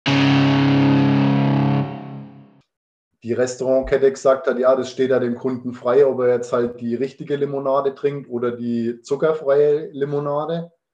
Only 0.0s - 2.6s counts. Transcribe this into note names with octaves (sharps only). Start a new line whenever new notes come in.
G#2 C#3